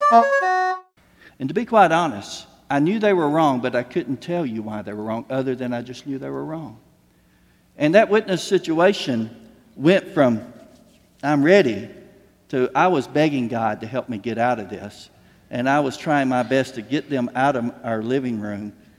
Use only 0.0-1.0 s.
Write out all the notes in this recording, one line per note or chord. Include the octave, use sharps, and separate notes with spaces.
D5
A#3
C#5
C#5
F#4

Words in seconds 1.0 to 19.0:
And to be quite honest, I knew they were wrong, but I couldn't tell you why they were wrong, other than I just knew they were wrong. And that witness situation went from I'm ready to I was begging God to help me get out of this. And I was trying my best to get them out of our living room.